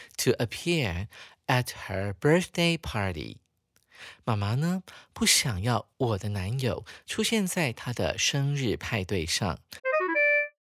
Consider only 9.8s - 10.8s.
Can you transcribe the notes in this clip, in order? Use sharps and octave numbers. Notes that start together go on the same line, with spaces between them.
C5
D#5
F#4
E4
D5